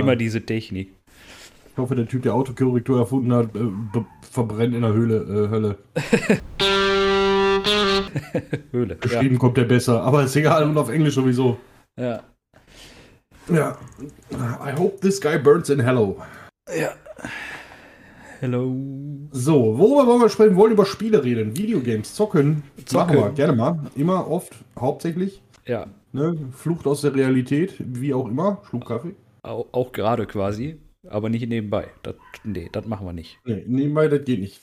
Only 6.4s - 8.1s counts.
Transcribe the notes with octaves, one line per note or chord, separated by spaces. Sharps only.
G3
G#3
G3